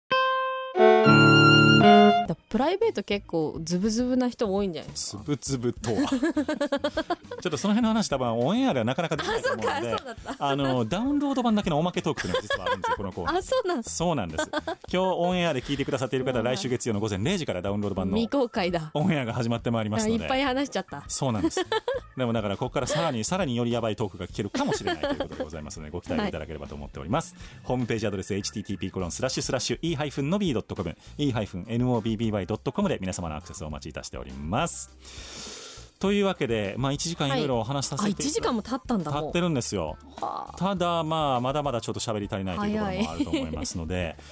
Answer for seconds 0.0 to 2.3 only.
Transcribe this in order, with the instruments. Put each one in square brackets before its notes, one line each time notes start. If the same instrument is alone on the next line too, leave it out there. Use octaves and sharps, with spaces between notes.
[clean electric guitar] C5
[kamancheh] A3 F#4
[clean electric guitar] D2 A2 [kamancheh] F6
[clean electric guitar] G#3 [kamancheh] F5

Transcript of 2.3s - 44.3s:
だプライベート結構ズブズブな人多いんじゃないですか？つぶつぶとは。ちょっとその辺の話多分オンエアではなかなかできないと思うので。あのダウンロード版だけのおまけトークっていうのが実はあるんですよこのコーナー。あそうなんですそうなんです。今日オンエアで聞いてくださっている方は来週月曜の午前0時からダウンロード版の未公開だ。オンエアが始まってまいりますので。あいっぱい話しちゃった。そうなんです でもだからここからさらにさらによりやばいトークが聞けるかもしれないということでございますのでご期待いただければと思っております、ホームページアドレス http コロンスラッシュスラッシュ e-nobby.com e-nobby.com で皆様のアクセスをお待ちいたしております。というわけで、まあ、1時間いろいろお話しさあ1せていただ時間も経ったんだ経ってるんですよ。ただまあまだまだちょっと喋り足りないというところもあると思いますので、